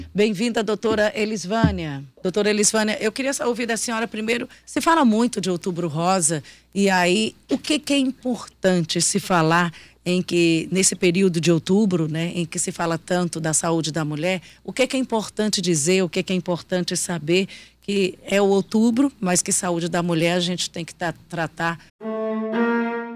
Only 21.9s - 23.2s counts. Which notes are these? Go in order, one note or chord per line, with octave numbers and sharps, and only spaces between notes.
A3
A#3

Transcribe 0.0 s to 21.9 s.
Bem-vinda, doutora Elisvânia. Doutora Elisvânia, eu queria ouvir da senhora primeiro, se fala muito de Outubro Rosa, e aí, o que, que é importante se falar em que nesse período de outubro, né, em que se fala tanto da saúde da mulher, o que é, que é importante dizer, o que é, que é importante saber que é o outubro, mas que saúde da mulher a gente tem que tá, tratar